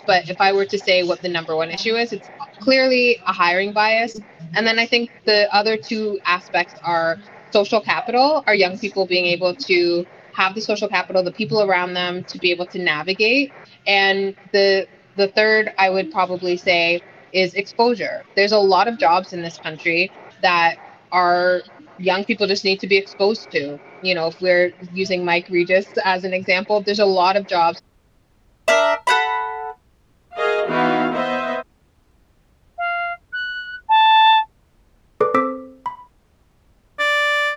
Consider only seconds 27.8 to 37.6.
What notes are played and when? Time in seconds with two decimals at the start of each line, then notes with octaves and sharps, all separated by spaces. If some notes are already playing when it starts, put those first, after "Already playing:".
28.68 D4 A#4 E5
29.07 A4 F#5 B5
30.36 F#4 G#4 A#4 D#5 F5
30.68 E3 B3 D#4 F#4 F5
31.12 B3 C5 D#5 E5
32.78 F5
33.32 F#6
33.89 A5
35.20 G#4 A4 B4 D5 D6
35.34 C4 A4 C5 D6 E6 B6
35.86 B5
36.99 D5